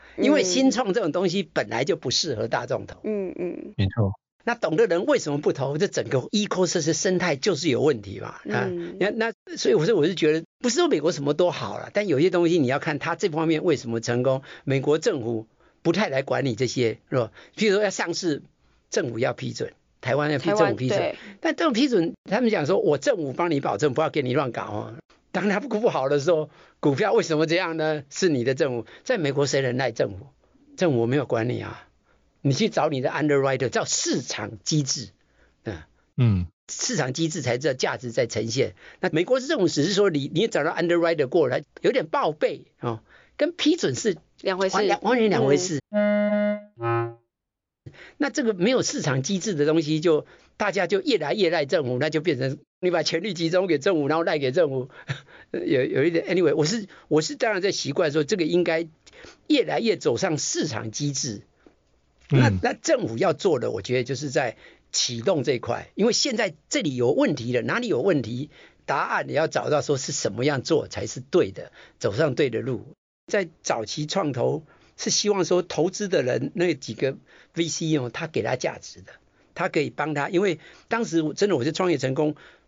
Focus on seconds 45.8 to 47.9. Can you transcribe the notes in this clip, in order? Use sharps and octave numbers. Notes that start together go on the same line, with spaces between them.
G#3
G#3
A#2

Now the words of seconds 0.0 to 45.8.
因为新创这种东西本来就不适合大众投。嗯嗯，没错。那懂的人为什么不投？这整个 ecosystem 生态就是有问题嘛。啊，那、嗯、那所以我说我是觉得，不是说美国什么都好了，但有些东西你要看它这方面为什么成功。美国政府不太来管理这些，是吧？譬如说要上市，政府要批准。台湾要批政府批准，但政府批准，他们讲说，我政府帮你保证，不要给你乱搞哦。当他不不好的时候，股票为什么这样呢？是你的政府，在美国谁能赖政府？政府没有管你啊，你去找你的 underwriter，叫市场机制，嗯嗯，市场机制才知道价值在呈现。那美国政府只是说你你找到 underwriter 过来，有点报备哦，跟批准是两回事，完完全两回事。